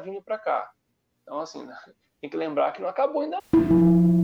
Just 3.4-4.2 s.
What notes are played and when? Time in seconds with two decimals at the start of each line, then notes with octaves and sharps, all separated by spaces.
3.53 E4
3.71 F3